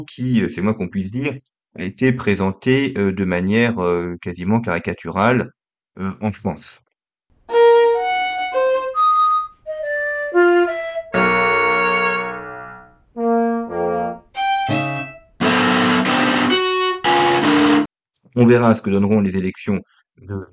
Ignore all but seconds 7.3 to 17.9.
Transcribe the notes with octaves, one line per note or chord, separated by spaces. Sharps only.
A#4
F#5
C5
D#6
D#5
D5
F4
E5
B1 A#4 C#5
A#3
F2 A#3
G5
C#3 D#4 E5
F#3 B3 A4 C5 E5
B3 C4 D4 E4 G4 C5
F#4
C#4 F4 B4 G#5
A3 D4 E4 A#4